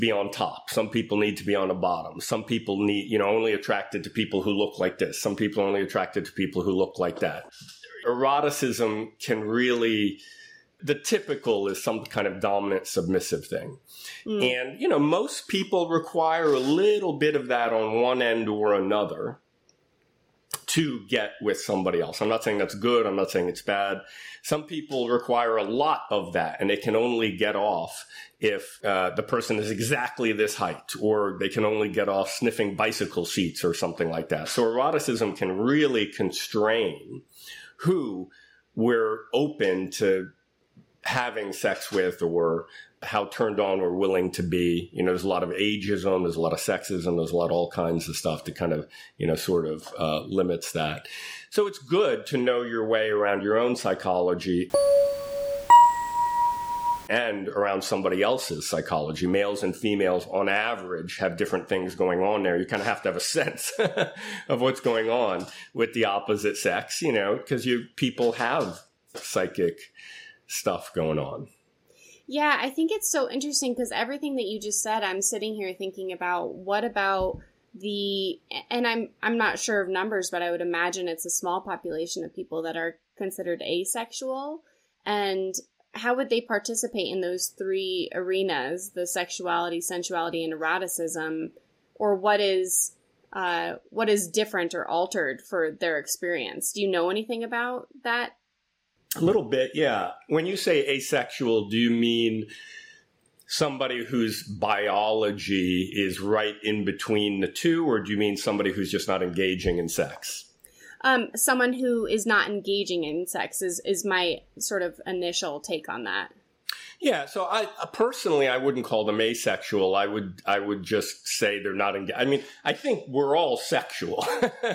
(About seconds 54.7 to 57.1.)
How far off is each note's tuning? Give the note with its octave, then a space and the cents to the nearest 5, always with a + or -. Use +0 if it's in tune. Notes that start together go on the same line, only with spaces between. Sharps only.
C#5 +30
A#5 +45